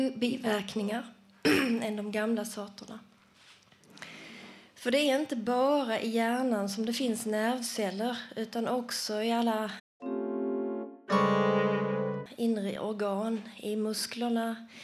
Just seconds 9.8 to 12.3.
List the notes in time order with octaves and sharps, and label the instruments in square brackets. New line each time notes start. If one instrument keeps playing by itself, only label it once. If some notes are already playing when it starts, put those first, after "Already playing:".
[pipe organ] A3 C#4 F4 [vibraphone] C4 G4
[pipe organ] C#3 B4 [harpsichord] G3 C#6 [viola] G#3 [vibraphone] A4 C5 G5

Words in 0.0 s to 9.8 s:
biverkningar än de gamla sorterna. För det är inte bara i hjärnan som det finns nervceller utan också i alla